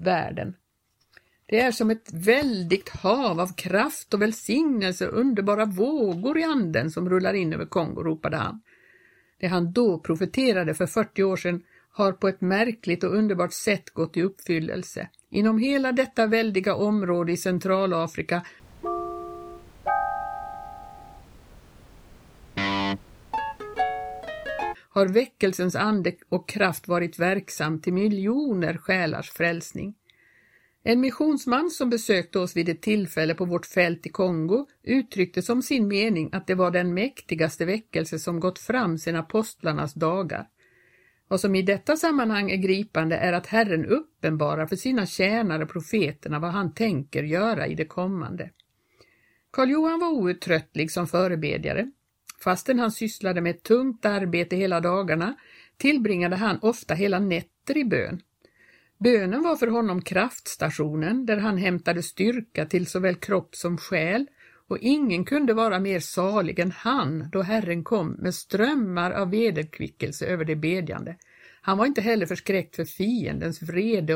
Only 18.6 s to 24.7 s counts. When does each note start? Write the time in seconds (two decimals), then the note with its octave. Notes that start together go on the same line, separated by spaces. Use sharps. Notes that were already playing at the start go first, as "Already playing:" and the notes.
18.83 F4 G#4 F5 D6
19.86 D5 F5 G5 G#5 D#6 G6
22.58 G2
23.33 C#5 A5
23.60 G#4
23.76 A4 C#5 F#5
24.23 D#5 E5
24.46 C#5 D#5
24.59 F4 A4 F5 G#5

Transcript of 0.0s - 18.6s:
världen. Det är som ett väldigt hav av kraft och välsignelse och underbara vågor i anden som rullar in över Kongo, ropade han. Det han då profeterade för 40 år sedan har på ett märkligt och underbart sätt gått i uppfyllelse. Inom hela detta väldiga område i Centralafrika